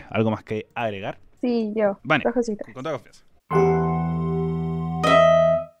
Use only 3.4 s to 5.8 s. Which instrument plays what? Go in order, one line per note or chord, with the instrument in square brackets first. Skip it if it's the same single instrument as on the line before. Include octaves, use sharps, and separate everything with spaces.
[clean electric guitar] E2 A4 [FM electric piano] G4 F#5 C6
[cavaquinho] D#5 E5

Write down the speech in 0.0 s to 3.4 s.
¿Algo más que agregar? Sí, yo. Vale, con toda confianza.